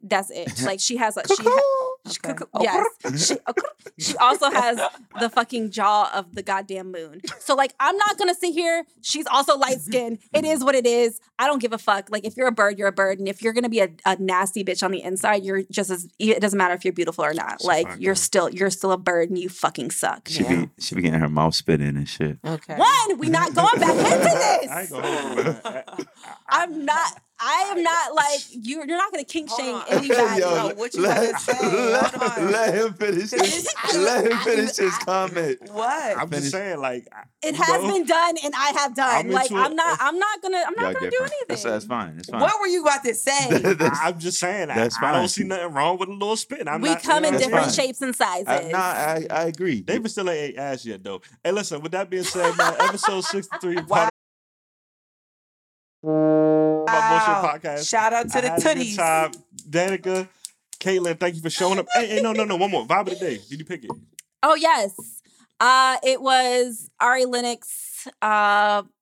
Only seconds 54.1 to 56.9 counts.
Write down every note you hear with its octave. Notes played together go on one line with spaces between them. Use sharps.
D#3